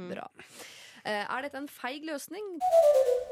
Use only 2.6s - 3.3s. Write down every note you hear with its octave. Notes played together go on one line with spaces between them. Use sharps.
F#5
E5
D5
C5
B4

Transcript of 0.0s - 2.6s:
Bra. Eh, er dette en feig løsning?